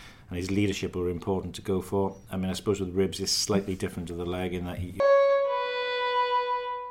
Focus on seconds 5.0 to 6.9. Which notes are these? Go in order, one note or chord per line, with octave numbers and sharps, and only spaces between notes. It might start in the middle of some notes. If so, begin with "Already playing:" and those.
Already playing: C#5
B4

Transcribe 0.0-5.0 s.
and his leadership were important to go for. I mean, I suppose with ribs, it's slightly different to the leg in that you